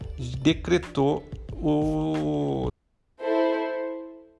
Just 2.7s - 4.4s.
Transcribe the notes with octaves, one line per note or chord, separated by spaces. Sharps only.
E4 A4 C5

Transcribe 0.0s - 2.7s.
decretou o